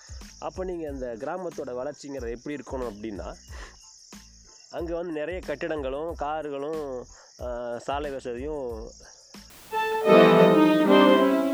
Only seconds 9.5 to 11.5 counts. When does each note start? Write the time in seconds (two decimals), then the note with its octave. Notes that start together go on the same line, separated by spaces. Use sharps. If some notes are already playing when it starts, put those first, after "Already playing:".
9.73 A4 A5
10.05 E3 F3 G3 B3 A4 D#5
10.51 D#4
10.87 G3 C4 D4 D#4 C5
11.17 C#4 E4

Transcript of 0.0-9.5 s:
அப்போ நீங்கள் அந்த கிராமத்தோட வளர்ச்சிங்கிறது எப்படி இருக்கணும் அப்படின்னா அங்கே வந்து நிறைய கட்டிடங்களும் கார்களும் சாலை வசதியும்